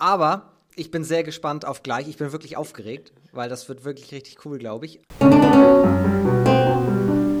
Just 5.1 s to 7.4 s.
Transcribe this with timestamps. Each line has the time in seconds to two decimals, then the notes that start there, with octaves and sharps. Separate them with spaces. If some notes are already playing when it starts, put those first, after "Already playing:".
5.21 D3 C#4
5.32 D4
5.42 B3 D4
5.53 C#4
5.62 F#3
5.84 F#2
6.04 G3
6.25 B2
6.46 B3 C4
6.67 B2
6.87 G3
7.08 D4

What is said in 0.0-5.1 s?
Aber ich bin sehr gespannt auf gleich. Ich bin wirklich aufgeregt, weil das wird wirklich richtig cool, glaube ich.